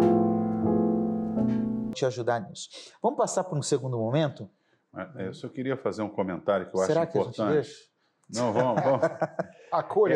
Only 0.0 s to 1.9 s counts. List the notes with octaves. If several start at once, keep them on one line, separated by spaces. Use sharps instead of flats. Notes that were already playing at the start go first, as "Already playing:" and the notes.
Already playing: A2 F3 B3 F4 G#4
A2 F3 B3 F4 G#4
B2 A3 C#4